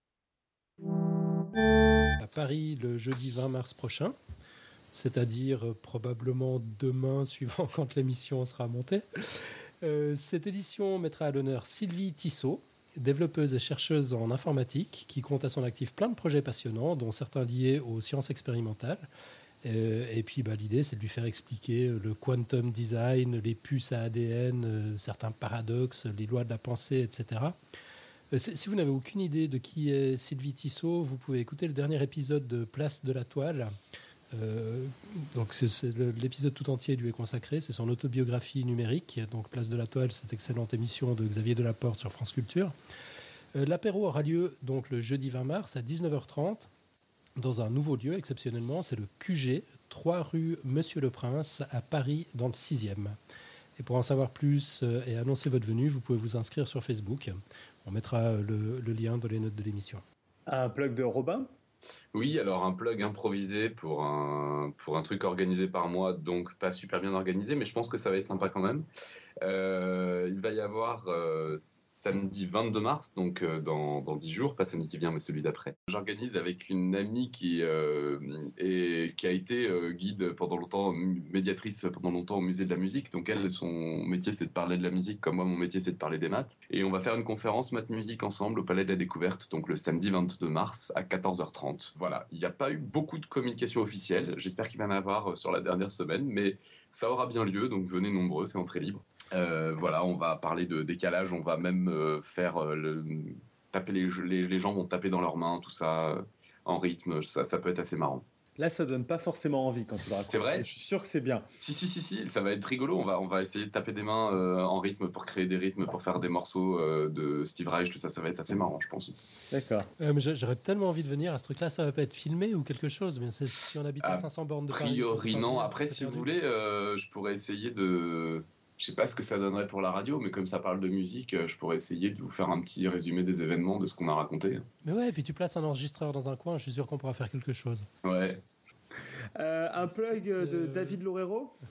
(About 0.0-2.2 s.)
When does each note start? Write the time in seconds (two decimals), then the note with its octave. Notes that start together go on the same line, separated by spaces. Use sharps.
0.80 E3 G3
1.55 D2 A3 G5 A6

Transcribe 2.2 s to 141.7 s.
à Paris le jeudi 20 mars prochain, c'est-à-dire probablement demain suivant quand l'émission sera montée. cette édition mettra à l'honneur Sylvie Tissot, développeuse et chercheuse en informatique qui compte à son actif plein de projets passionnants, dont certains liés aux sciences expérimentales. Euh, et puis bah, l'idée, c'est de lui faire expliquer le quantum design, les puces à ADN, euh, certains paradoxes, les lois de la pensée, etc. Euh, si vous n'avez aucune idée de qui est Sylvie Tissot, vous pouvez écouter le dernier épisode de Place de la Toile. donc l'épisode tout entier lui est consacré, c'est son autobiographie numérique. Donc Place de la Toile, cette excellente émission de Xavier Delaporte sur France Culture. L'apéro aura lieu donc le jeudi 20 mars à 19h30 dans un nouveau lieu, exceptionnellement, c'est le QG, 3 rue Monsieur le Prince, à Paris, dans le 6e. Et pour en savoir plus euh, et annoncer votre venue, vous pouvez vous inscrire sur Facebook. On mettra le, le lien dans les notes de l'émission. Un plug de Robin? Oui, alors un plug improvisé pour un, pour un truc organisé par moi, donc pas super bien organisé, mais je pense que ça va être sympa quand même. Euh, il va y avoir euh, samedi 22 mars, donc euh, dans, dans 10 jours, pas samedi qui vient, mais celui d'après. J'organise avec une amie qui, est, qui a été guide pendant longtemps, médiatrice pendant longtemps au musée de la musique. Donc elle, son métier, c'est de parler de la musique, comme moi, mon métier, c'est de parler des maths. Et on va faire une conférence maths musique ensemble au Palais de la Découverte, donc le samedi 22 mars à 14h30. Voilà, il n'y a pas eu beaucoup de communication officielle. J'espère qu'il va y en avoir sur la dernière semaine, mais ça aura bien lieu, donc venez nombreux, c'est entrée libre. Euh, voilà, on va parler de décalage, on va même euh, faire euh, le, taper les, les, gens vont taper dans leurs mains, tout ça en rythme, ça, ça peut être assez marrant. Là, ça donne pas forcément envie quand tu le racontes. C'est vrai? Je suis sûr que c'est bien. Si, si, si, si, ça va être rigolo. On va, on va essayer de taper des mains en rythme pour créer des rythmes, pour faire des morceaux de Steve Reich, tout ça. Ça va être assez marrant, je pense. D'accord. J'aurais tellement envie de venir à ce truc-là. Ça va pas être filmé ou quelque chose. Mais si on habite à 500 bornes de Paris. A priori, non. Après, si vous voulez, je pourrais essayer de je sais pas ce que ça donnerait pour la radio, mais comme ça parle de musique, euh, je pourrais essayer de vous faire un petit résumé des événements, de ce qu'on a raconté. Mais ouais, et puis tu places un enregistreur dans un coin, je suis sûr qu'on pourra faire quelque chose. Ouais. Euh, un plug de David Loureiro